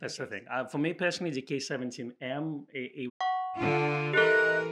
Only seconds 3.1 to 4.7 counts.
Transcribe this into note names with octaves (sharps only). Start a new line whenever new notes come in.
F#5 C#6
D3 D4 F4
E3 G4 A4 A#4 D#5 F#6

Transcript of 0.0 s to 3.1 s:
That's the thing. Uh, for me personally, the K17M, it,